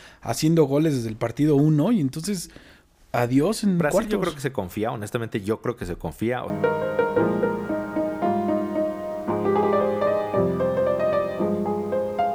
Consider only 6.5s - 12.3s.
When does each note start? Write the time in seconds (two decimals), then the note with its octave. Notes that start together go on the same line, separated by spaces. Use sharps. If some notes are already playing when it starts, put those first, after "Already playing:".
Already playing: G2 D#3 G#3 D#4
6.64 A#4
6.81 C5
6.99 A#4
7.16 C2 A#2 F3 G#3 A#4
7.43 A#4
7.69 D#4
7.96 D#4
8.22 G#2 G3 F4
8.48 D#4
8.75 D#4
9.28 G#2 F3 G#3
9.45 G4
9.56 G#4
9.63 G4
9.73 D5
9.80 C5
10.01 D5
10.07 D#5
10.33 F2 C3 G3 D5
10.60 C5
10.77 C5
10.86 D5
11.00 D#5
11.13 D5
11.39 G2 F3 G#3
11.66 G#4
11.92 C5
12.19 F5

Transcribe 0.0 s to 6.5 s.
haciendo goles desde el partido 1 y entonces adiós en Brasil yo creo que se confía, honestamente yo creo que se confía, o